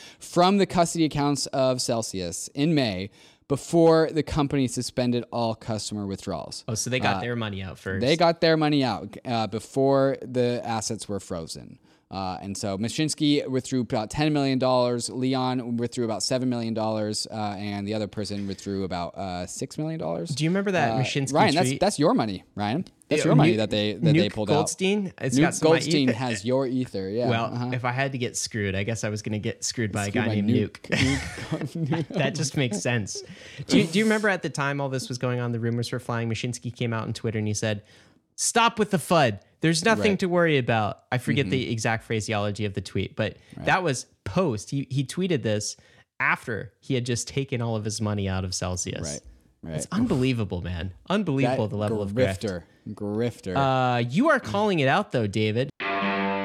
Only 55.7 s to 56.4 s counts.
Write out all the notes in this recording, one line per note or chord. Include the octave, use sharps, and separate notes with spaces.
G2
G2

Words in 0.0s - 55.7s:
from the custody accounts of Celsius in May, before the company suspended all customer withdrawals. Oh, so they got their money out first. They got their money out uh, before the assets were frozen. Uh, and so Mashinsky withdrew about $10 million. Leon withdrew about $7 million. Uh, and the other person withdrew about uh, $6 million. Do you remember that Uh, Mashinsky Ryan, that's, tweet? that's your money, Ryan. That's your money Nuke- that they, that they pulled Goldstein? out. It's Nuke got some of my Goldstein has your ether. Yeah. Well, uh-huh. if I had to get screwed, I guess I was going to get screwed by a guy by named Nuke. Nuke. that just makes sense. Do you, do you remember at the time all this was going on, the rumors were flying? Mashinsky came out on Twitter and he said, Stop with the FUD. There's nothing Right. Mm-hmm. to worry about. I forget the exact phraseology of the tweet, but that was post. He, he tweeted this after he had just taken all of his money out of Celsius. Right. Right. It's unbelievable, man. Unbelievable the level of grifter. Grifter. Uh, you are calling it out though, David.